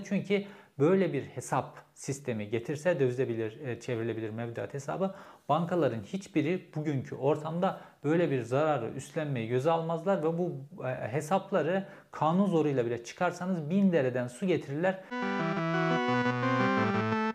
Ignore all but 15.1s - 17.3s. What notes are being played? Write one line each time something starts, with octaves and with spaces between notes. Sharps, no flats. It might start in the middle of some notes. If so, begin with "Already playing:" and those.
Already playing: B3
G3
E3
E3
F#4
B3
B2
B2
C4
G3
A2
A2
A3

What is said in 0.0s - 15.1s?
Çünkü böyle bir hesap sistemi getirse dövizebilir, e, çevrilebilir mevduat hesabı bankaların hiçbiri bugünkü ortamda böyle bir zararı üstlenmeyi göze almazlar ve bu e, hesapları kanun zoruyla bile çıkarsanız bin dereden su getirirler.